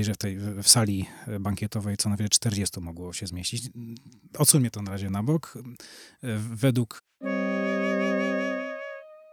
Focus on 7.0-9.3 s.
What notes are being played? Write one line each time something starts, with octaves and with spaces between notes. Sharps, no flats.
G3 C4 C#5 D#5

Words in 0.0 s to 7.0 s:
że w tej w sali bankietowej co najwyżej 40 mogło się zmieścić. Odsuńmy to na razie na bok. Według,